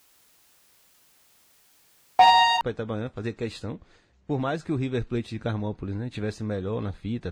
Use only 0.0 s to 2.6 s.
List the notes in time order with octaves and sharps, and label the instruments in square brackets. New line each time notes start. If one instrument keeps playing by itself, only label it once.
[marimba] F#5 [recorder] A#5